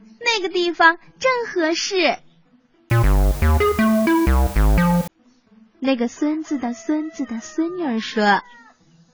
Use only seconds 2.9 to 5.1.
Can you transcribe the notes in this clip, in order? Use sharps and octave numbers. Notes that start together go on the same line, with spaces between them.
A#2
G1
D#2
G#4
A3
E4
C2
G#1
F3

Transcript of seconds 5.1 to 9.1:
那个孙子的孙子的孙女儿说